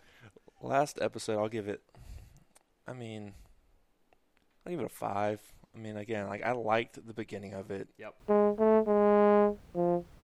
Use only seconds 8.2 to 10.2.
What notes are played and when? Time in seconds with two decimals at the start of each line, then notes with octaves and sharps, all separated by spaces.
8.29 G#3
8.59 A3
8.87 G#3
9.75 F3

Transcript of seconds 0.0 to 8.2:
Last episode, I'll give it. I mean, I'll give it a five. I mean, again, like I liked the beginning of it, Yep.